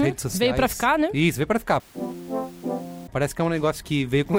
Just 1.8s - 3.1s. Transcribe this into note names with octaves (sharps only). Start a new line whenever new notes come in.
F3 G3 B3 C4 F4
A3 C4
F3 G3 B3 C4 F4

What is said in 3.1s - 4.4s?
Parece que é um negócio que veio com.